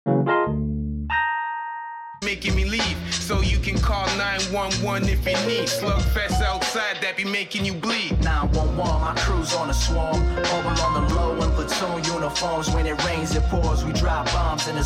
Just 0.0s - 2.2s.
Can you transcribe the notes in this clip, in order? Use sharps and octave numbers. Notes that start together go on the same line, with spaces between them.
C#3 E3 F#3 A#3
F4 G#4 A#4 D#5 A5 C6
D2
A5 A#5 D#6 G6 A#6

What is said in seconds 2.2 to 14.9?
making me leave. So you can call 911 if you need. Slugfest outside that be making you bleed. 911, my crew's on the swarm. Mobile on the low in platoon uniforms. When it rains, it pours. We drop bombs in the